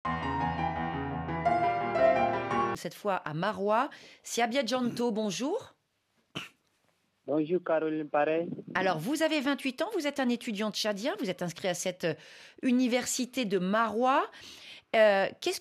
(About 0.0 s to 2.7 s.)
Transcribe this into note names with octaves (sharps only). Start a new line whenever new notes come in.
E2 C6
C#3 A#5
E2 G#5
E3 G5
E2
C#3
E2
E3
A#2 F5
G3
A#2
C4 E5
F5
A#2 G5
G3
A#2 C#6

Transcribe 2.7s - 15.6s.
cette fois à Marois. C'est Abia Janto, bonjour. Bonjour Caroline Paré. Alors, vous avez 28 ans, vous êtes un étudiant tchadien, vous êtes inscrit à cette euh, université de Marois. Euh, Qu'est-ce